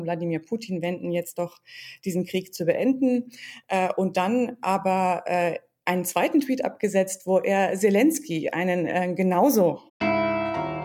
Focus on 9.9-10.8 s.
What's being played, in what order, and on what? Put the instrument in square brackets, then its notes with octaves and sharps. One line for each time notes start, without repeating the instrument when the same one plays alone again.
[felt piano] C#2 G#2 C7 [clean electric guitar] E4
[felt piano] D#1 F5 A#5